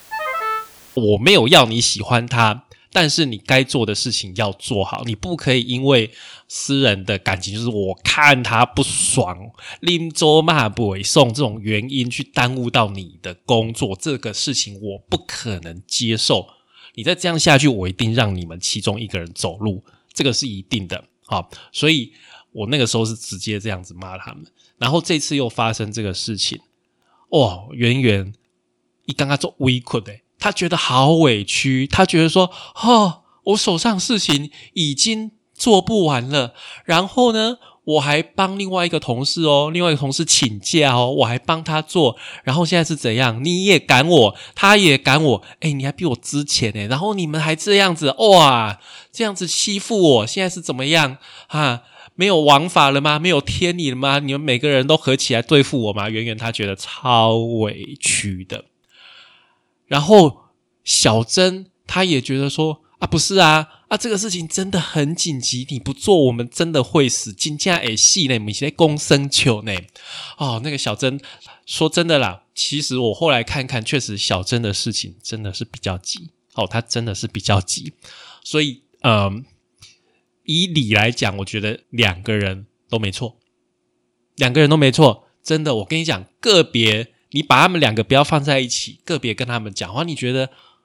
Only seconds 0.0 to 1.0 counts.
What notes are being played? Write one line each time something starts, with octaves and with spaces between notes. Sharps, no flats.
A5
D#5
C5
E5
A4